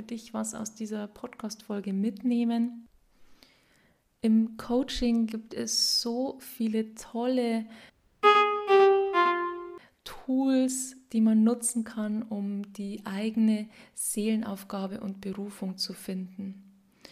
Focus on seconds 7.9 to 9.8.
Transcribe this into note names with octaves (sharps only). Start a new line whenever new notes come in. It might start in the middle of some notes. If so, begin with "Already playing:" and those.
G#4
G4
F4